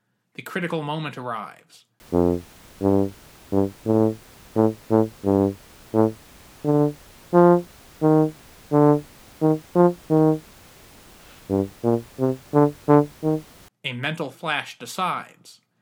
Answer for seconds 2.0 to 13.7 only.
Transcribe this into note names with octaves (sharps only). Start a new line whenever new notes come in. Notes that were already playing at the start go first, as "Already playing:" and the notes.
F2
G2
G2
A2
A2
A2
G2
A2
D3
F3
D#3
D3
D#3
F3
D#3
G2
A#2
C3
D3
D3
D#3